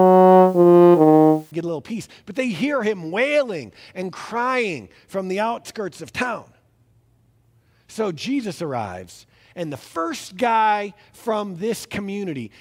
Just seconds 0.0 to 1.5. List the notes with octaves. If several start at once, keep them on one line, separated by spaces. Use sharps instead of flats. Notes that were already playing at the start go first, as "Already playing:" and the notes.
Already playing: F#3
F3
D#3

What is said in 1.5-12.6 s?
get a little peace. But they hear him wailing and crying from the outskirts of town. So Jesus arrives, and the first guy from this community